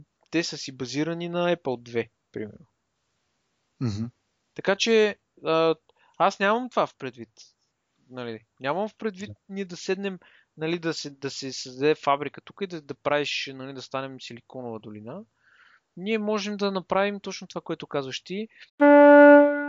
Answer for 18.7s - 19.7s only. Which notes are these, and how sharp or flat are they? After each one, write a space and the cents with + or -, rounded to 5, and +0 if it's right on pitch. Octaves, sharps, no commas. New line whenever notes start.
D4 -25